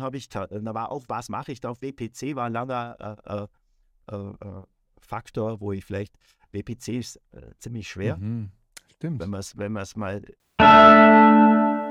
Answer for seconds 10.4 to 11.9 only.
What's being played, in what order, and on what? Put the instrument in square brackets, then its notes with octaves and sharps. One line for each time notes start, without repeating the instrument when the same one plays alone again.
[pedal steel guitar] A3 D4 E5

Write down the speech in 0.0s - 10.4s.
habe ich, da war auch, was mache ich da auf WPC, war ein langer äh, äh, äh, Faktor, wo ich vielleicht, WPC ist äh, ziemlich schwer. Mhm. Stimmt. Wenn, wenn, mal,